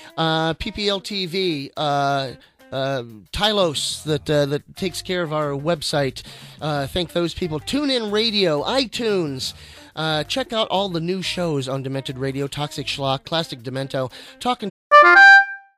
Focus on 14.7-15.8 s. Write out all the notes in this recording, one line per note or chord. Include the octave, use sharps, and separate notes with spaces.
D5
F4
G5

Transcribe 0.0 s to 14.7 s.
Uh, PPL TV. Uh, uh, Tylos that uh, that takes care of our website. Uh, thank those people. Tune in Radio, iTunes. Uh, check out all the new shows on Demented Radio Toxic Schlock, Classic Demento, Talking